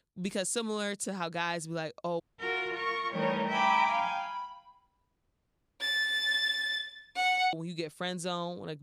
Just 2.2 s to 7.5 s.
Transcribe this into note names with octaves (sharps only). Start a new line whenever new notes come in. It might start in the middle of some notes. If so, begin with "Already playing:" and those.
F4 F#4 A#4
F4 A#4 C#6
E3 G3 A3 D#4 A#4 C#5
E5 G5 G#5 A#5 B5 D6
F5 G5 G#5
B5
A6
F#5